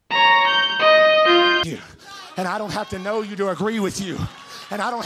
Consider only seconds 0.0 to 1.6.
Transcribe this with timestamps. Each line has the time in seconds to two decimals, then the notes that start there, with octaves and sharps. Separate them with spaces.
0.10 C#5 A#5
0.47 G6
0.79 D#5
1.26 F4 G6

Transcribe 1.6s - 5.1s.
you. And I don't have to know you to agree with you. And I don't